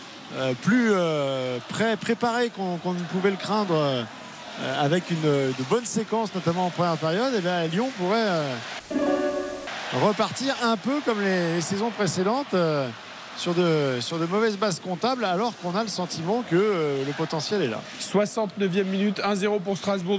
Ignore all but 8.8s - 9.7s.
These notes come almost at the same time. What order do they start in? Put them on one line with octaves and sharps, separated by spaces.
D4 C#4 D5 C#5 F#4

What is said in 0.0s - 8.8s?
plus euh, prêt, préparé qu'on ne pouvait le craindre euh, avec une de bonnes séquences notamment en première période et bien Lyon pourrait euh,